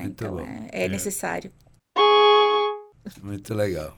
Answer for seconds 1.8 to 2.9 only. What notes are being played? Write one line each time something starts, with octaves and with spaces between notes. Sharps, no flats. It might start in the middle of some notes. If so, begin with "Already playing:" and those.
G#4 C#6